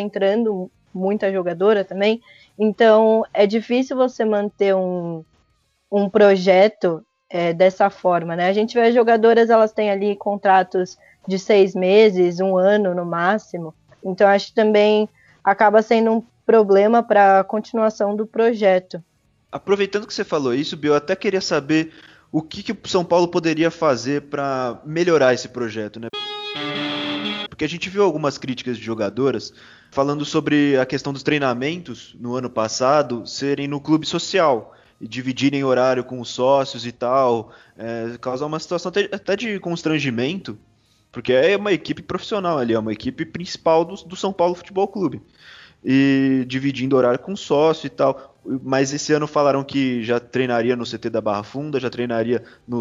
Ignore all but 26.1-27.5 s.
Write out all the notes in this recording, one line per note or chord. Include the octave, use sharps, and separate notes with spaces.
G#4
D3
G#3 D4
G#3